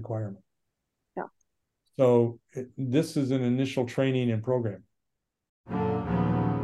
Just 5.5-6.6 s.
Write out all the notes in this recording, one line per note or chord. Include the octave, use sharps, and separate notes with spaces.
F#2 A#2 D3 F#3 A#3
D#2 A#2 C#3 F3 F#3 B3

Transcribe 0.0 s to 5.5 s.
requirement. Yeah. So it, this is an initial training and program.